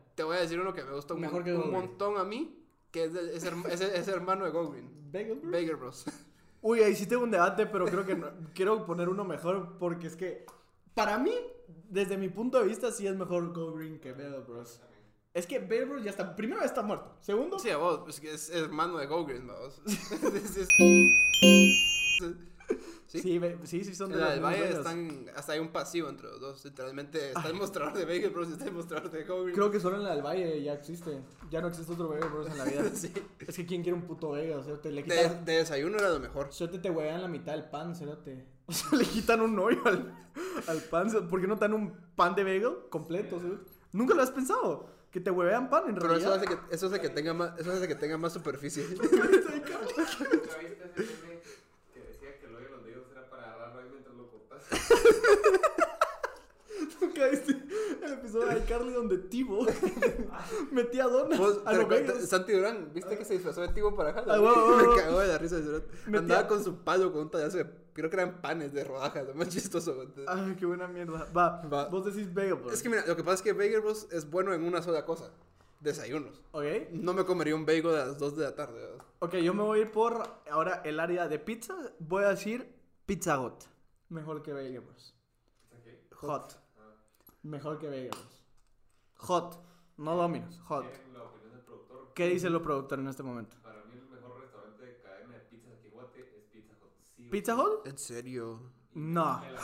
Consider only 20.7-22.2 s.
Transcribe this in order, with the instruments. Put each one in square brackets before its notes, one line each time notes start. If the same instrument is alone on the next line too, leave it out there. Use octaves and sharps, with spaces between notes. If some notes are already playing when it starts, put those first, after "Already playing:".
Already playing: [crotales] D#7
[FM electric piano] G3 C4 F4 C5
[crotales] G7
[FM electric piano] G3 C4 F4 C5 [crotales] F7